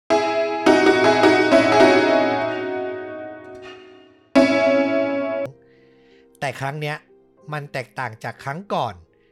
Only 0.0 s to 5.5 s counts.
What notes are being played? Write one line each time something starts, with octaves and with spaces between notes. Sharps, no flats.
E4 G#4
D#4 F#4
D#4 F#4
E4 G#4
D#4 F#4
C#4 E4
G#4
D#4 F#4
C#4 E4